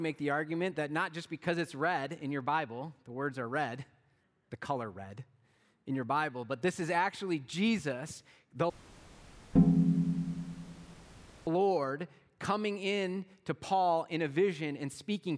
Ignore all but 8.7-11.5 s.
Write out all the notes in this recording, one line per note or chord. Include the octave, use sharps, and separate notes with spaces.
E3 F3 G#3 C4